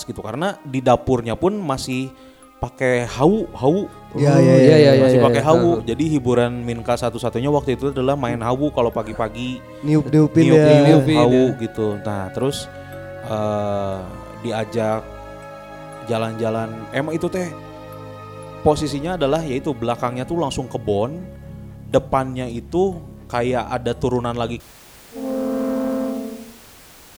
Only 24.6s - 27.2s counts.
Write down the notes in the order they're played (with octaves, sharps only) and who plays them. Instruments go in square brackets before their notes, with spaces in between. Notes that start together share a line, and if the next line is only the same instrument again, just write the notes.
[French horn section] A3 A#3 C4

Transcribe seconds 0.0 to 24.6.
gitu. Karena di dapurnya pun masih pakai hau hau. Iya, Oh, iya, iya, iya, masih iya, pakai iya. hau jadi hiburan Minka satu-satunya waktu itu adalah main hau kalau pagi-pagi. Niup-niupin niup ya. niup Niupin, hau ya. gitu. Nah terus eh, diajak jalan-jalan. Emang itu teh posisinya adalah yaitu belakangnya tuh langsung kebon depannya itu kayak ada turunan lagi